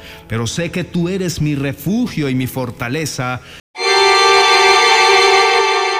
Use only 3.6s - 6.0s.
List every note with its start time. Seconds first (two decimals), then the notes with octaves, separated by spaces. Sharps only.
3.80 F#4 G4 A4 A#4 D6 C7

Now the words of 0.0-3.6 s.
pero sé que tú eres mi refugio y mi fortaleza